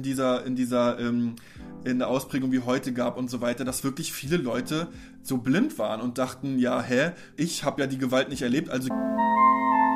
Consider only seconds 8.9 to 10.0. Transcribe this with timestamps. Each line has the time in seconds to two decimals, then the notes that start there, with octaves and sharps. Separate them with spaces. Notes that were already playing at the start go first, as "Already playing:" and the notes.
Already playing: A3 C4
9.18 A#5
9.36 C6
9.53 A#5
9.72 A5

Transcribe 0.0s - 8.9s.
dieser, in dieser, ähm, in der Ausprägung wie heute gab und so weiter, dass wirklich viele Leute so blind waren und dachten, ja, hä, ich habe ja die Gewalt nicht erlebt, also